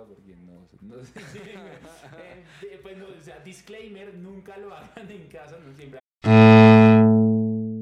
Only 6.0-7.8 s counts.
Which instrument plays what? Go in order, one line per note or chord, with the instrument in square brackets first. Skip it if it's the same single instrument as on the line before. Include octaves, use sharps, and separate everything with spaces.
[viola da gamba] A2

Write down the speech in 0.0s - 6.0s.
porque no, sé, eh, pues no, o sea, disclaimer, nunca lo hagan en casa, no siempre